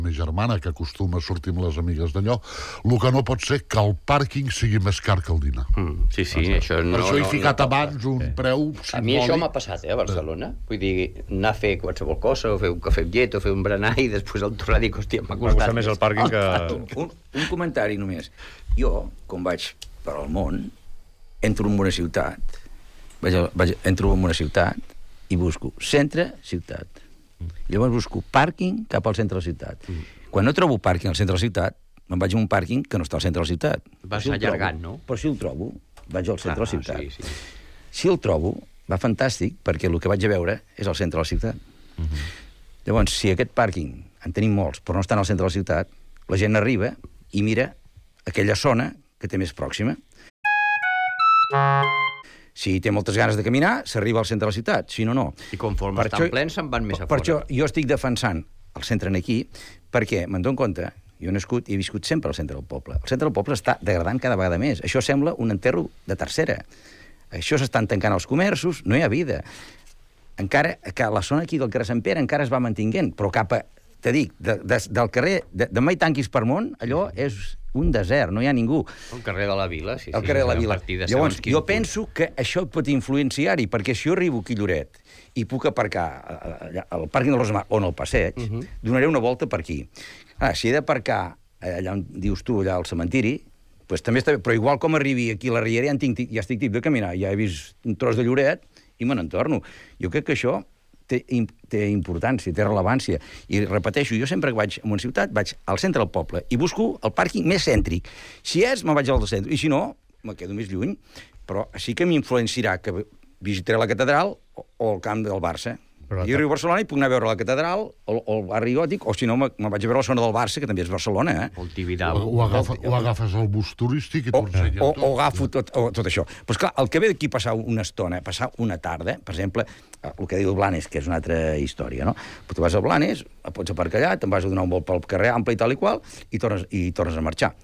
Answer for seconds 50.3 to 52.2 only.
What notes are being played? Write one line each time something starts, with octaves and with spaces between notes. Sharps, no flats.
G#5
F#5
E6
C#3
C6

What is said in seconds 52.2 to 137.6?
Si té moltes ganes de caminar, s'arriba al centre de la ciutat, si no, no. I conforme estan plens, se'n van més a per fora. això jo estic defensant el centre aquí, perquè me'n dono compte, jo he nascut i he viscut sempre al centre del poble. El centre del poble està degradant cada vegada més. Això sembla un enterro de tercera. Això s'estan tancant els comerços, no hi ha vida. Encara que la zona aquí del carrer Sant Pere encara es va mantinguent, però cap a, te dic, de, de, del carrer, de, de mai tanquis per món, allò és un desert, no hi ha ningú. El carrer de la Vila, sí, El sí. carrer de la Vila. de Llavors, jo penso que això pot influenciar-hi, perquè si jo arribo aquí a Lloret i puc aparcar eh, allà, al pàrquing de Rosemar o en el passeig, Mhm. donaré una volta per aquí. Ah, si he d'aparcar eh, allà on dius tu, allà al cementiri, pues, també està bé, però igual com arribi aquí a la Riera ja, en tinc, ja estic tip de caminar, ja he vist un tros de Lloret i me n'entorno. Jo crec que això té, té importància, té rellevància. I repeteixo, jo sempre que vaig a una ciutat vaig al centre del poble i busco el pàrquing més cèntric. Si és, me'n vaig al centre, i si no, me quedo més lluny. Però així que m'influenciarà que visitaré la catedral o, o el camp del Barça. Però jo arribo a Barcelona i puc anar a veure la catedral o, o el barri gòtic, o si no, me, me vaig a veure la zona del Barça, que també és Barcelona, eh? O el O, Tibidabo. o, agafa, o agafes el bus turístic i o, t'ho ensenyen o, tot. o agafo tot, o, tot això. Però esclar, el que ve d'aquí passar una estona, passar una tarda, per exemple, el que diu Blanes, que és una altra història, no? Però tu vas a Blanes, pots aparcar allà, te'n vas a donar un volt pel carrer ample i tal i qual, i tornes, i tornes a marxar.